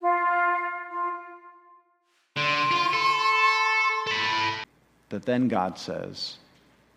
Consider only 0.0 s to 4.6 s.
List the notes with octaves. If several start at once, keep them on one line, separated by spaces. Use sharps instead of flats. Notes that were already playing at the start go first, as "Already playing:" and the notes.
F4
F4
D3 C6
F4
A4
A4 B5